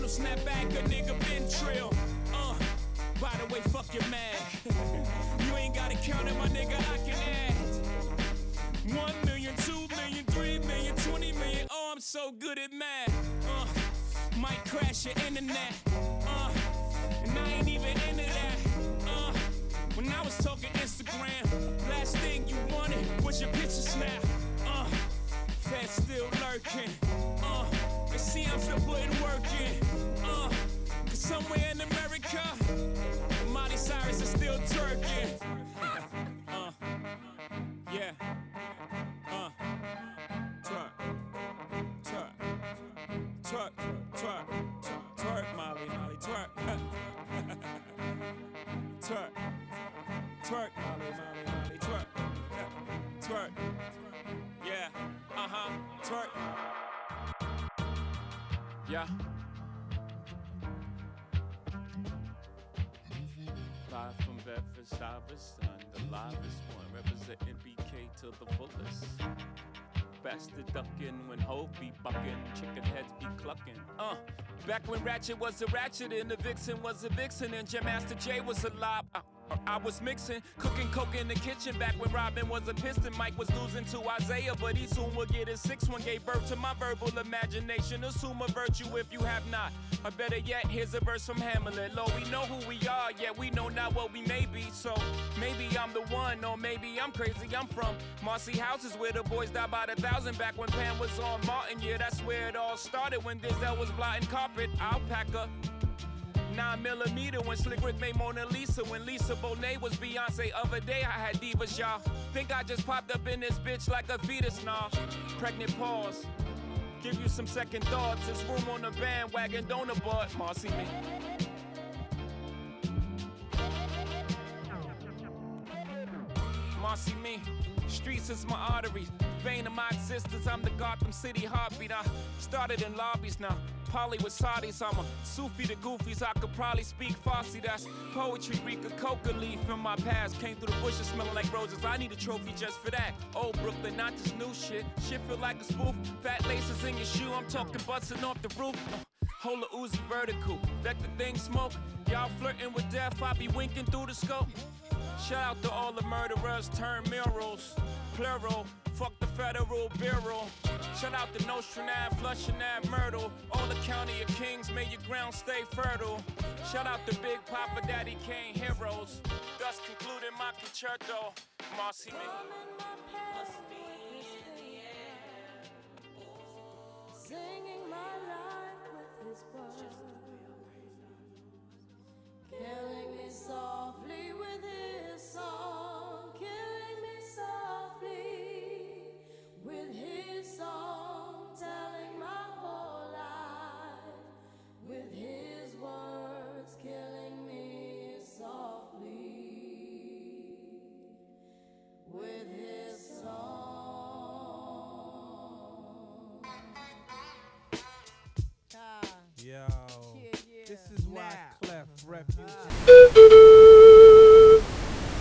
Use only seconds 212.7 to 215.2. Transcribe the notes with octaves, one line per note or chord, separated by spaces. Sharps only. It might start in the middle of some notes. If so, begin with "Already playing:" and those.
B4
A4
A4